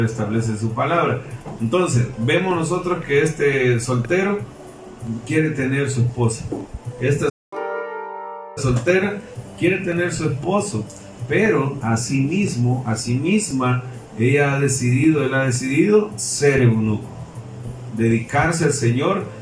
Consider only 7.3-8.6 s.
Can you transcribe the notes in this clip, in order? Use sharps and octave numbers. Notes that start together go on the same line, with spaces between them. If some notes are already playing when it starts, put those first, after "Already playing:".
G3 A4 A#4